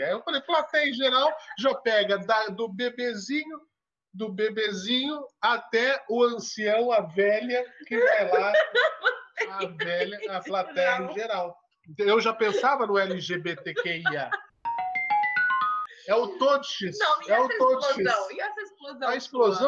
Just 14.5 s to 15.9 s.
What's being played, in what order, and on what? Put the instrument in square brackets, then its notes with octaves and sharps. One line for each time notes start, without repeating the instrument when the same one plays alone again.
[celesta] A#5
F#5
C7
G#5
B6
F#6
C6
D#6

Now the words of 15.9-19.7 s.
É o Totes. Não, e é o Totes. E essa explosão? A explosão